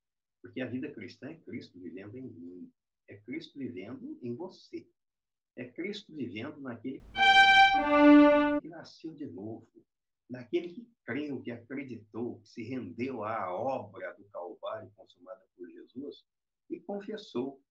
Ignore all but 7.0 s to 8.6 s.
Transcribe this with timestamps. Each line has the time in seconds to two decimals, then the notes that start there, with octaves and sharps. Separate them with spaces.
7.19 G5
7.79 D4